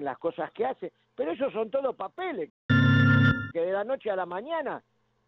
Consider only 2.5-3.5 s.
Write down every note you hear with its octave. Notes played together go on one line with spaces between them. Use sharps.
G#2 C#3 A#3 C4 F6 A6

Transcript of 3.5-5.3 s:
que de la noche a la mañana